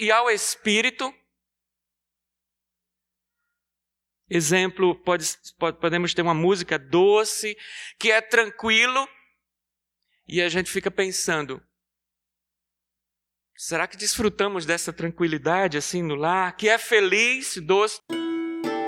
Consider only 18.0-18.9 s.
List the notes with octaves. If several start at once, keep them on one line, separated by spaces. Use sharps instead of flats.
E4 F#5
D4 G4 A4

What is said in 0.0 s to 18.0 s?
e ao espírito Exemplo, pode, pode, podemos ter uma música doce, que é tranquilo, e a gente fica pensando: será que desfrutamos dessa tranquilidade assim no lar? Que é feliz, doce